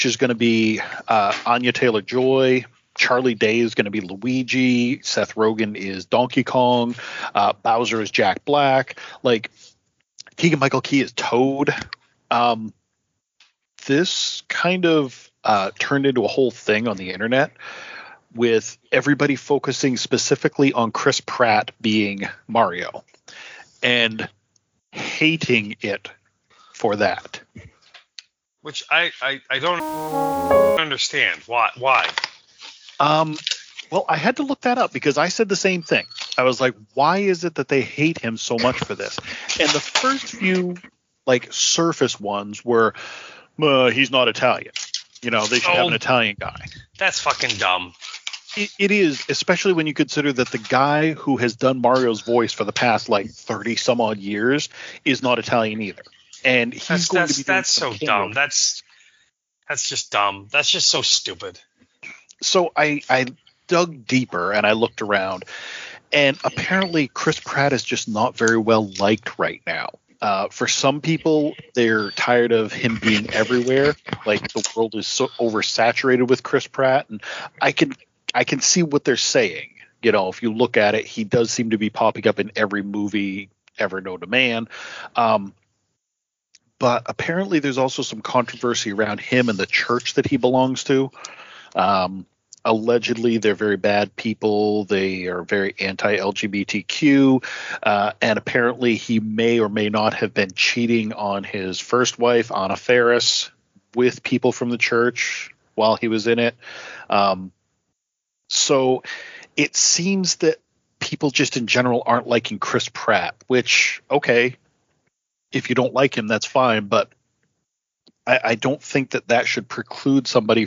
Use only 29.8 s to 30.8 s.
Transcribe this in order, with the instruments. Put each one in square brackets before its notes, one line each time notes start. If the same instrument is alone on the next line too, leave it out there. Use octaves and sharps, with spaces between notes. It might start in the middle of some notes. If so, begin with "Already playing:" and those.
Already playing: [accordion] D#4
D#3
C#4
F2
[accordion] G#3 [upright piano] C#5